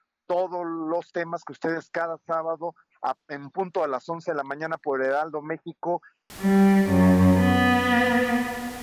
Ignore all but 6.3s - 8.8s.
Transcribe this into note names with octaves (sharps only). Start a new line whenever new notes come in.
G3
F#2
B3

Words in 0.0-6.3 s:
todos los temas que ustedes cada sábado en punto a las 11 de la mañana por Heraldo México